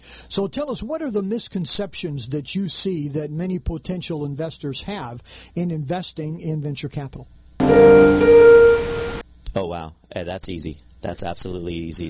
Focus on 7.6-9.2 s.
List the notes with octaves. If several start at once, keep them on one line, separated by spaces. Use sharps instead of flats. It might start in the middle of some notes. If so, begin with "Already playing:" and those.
Already playing: F2 D3 G3 D4 F4
A#4
A#4
A#4